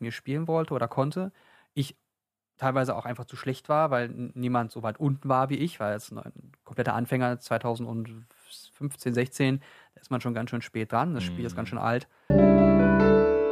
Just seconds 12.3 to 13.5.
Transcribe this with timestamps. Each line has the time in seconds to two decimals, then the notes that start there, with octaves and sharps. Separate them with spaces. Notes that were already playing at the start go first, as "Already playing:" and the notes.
Already playing: C#2 C#3 G3 C#4 D4
12.38 E4
12.58 E4
12.79 B4
13.00 A4